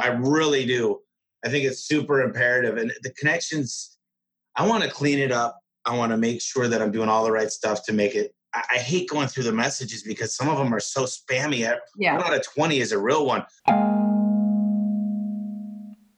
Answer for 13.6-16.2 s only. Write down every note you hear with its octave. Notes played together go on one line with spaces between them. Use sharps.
G#3 A#3 F5 G5 G#5